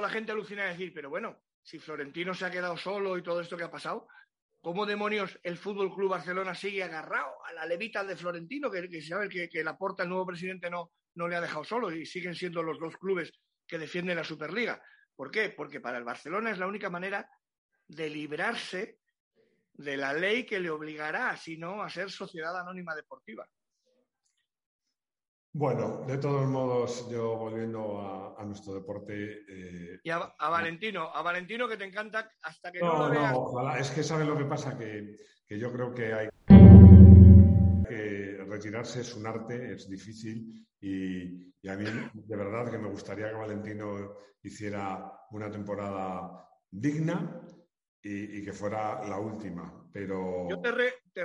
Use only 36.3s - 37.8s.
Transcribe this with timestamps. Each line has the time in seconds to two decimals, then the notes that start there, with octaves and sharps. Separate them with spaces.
36.50 F2 A2 F#3 G3